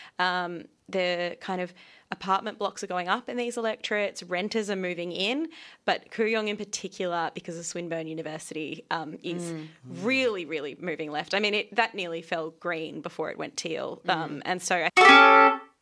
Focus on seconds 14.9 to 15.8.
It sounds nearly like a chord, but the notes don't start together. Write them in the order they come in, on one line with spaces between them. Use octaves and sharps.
F#4 A4 G4 C#4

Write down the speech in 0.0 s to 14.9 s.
Um, the kind of apartment blocks are going up in these electorates. Renters are moving in, but Kooyong in particular, because of Swinburne University, um, is really, really moving left. I mean, it, that nearly fell green before it went teal, um, and so I